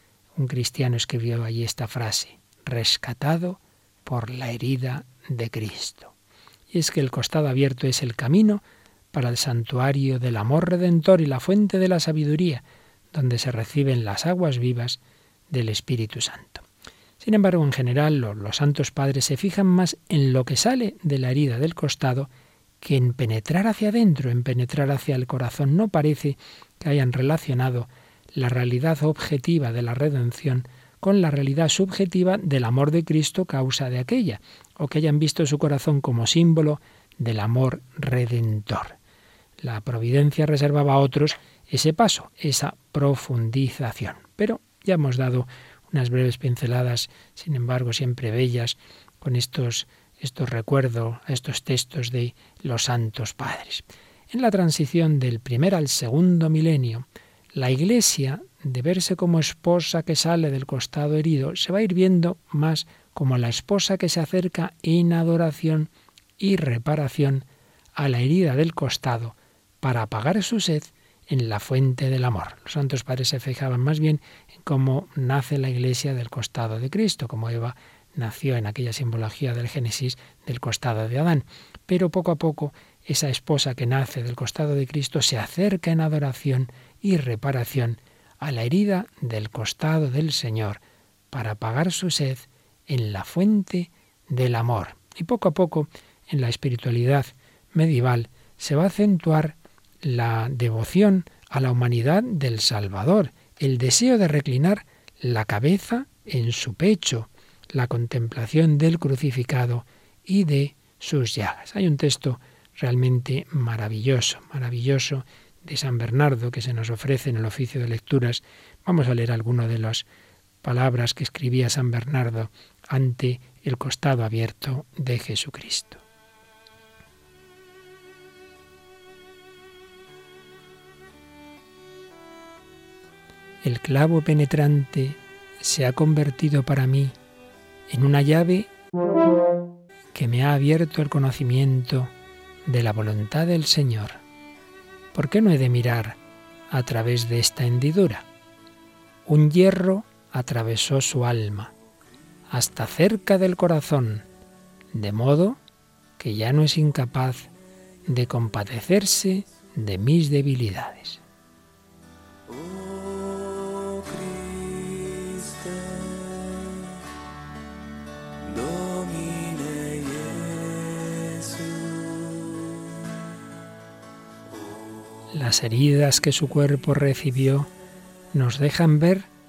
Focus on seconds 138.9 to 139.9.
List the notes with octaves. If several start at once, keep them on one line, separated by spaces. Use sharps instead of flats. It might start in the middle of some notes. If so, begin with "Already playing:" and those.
F3
G3
E4
F3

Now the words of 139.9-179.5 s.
que me ha abierto el conocimiento de la voluntad del Señor. ¿Por qué no he de mirar a través de esta hendidura? Un hierro atravesó su alma hasta cerca del corazón, de modo que ya no es incapaz de compadecerse de mis debilidades. Las heridas que su cuerpo recibió nos dejan ver